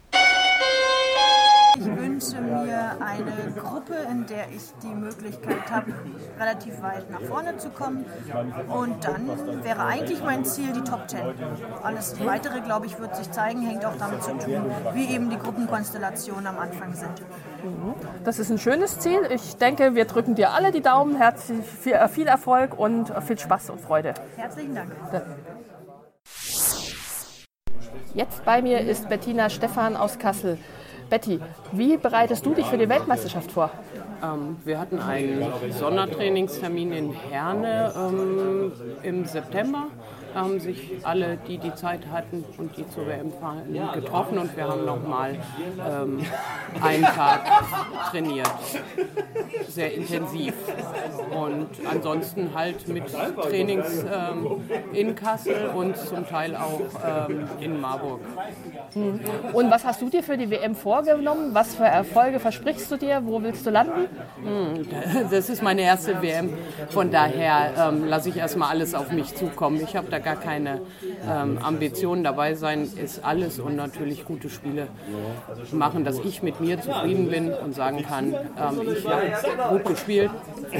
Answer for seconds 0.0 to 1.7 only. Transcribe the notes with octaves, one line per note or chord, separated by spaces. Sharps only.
F#5
C5
G#5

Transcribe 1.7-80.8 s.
Ich wünsche mir eine Gruppe, in der ich die Möglichkeit habe, relativ weit nach vorne zu kommen. Und dann wäre eigentlich mein Ziel die Top Ten. Alles Weitere, glaube ich, wird sich zeigen, hängt auch damit zu tun, wie eben die Gruppenkonstellationen am Anfang sind. Das ist ein schönes Ziel. Ich denke, wir drücken dir alle die Daumen. Herzlich viel Erfolg und viel Spaß und Freude. Herzlichen Dank. Jetzt bei mir ist Bettina Stephan aus Kassel. Betty, wie bereitest du dich für die Weltmeisterschaft vor? Ähm, wir hatten einen Sondertrainingstermin in Herne ähm, im September. Da haben sich alle, die die Zeit hatten und die zur WM fahren, getroffen und wir haben nochmal ähm, einen Tag trainiert. Sehr intensiv. Und ansonsten halt mit Trainings ähm, in Kassel und zum Teil auch ähm, in Marburg. Hm. Und was hast du dir für die WM vorgenommen? Was für Erfolge versprichst du dir? Wo willst du landen? Hm, das ist meine erste WM. Von daher ähm, lasse ich erstmal alles auf mich zukommen. Ich habe da gar keine ähm, Ambitionen. Dabei sein ist alles und natürlich gute Spiele machen, dass ich mit mir zufrieden bin und sagen kann, ähm, ich habe gut gespielt